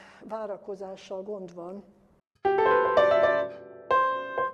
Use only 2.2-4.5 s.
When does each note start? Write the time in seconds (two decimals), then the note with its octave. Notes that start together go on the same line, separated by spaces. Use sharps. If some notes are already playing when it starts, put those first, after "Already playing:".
2.45 G4
2.58 A4
2.66 C5
2.71 B4
2.85 C5
2.97 D5
3.11 E5
3.23 D5
3.91 C5
4.38 C5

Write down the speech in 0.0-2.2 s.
várakozással gond van,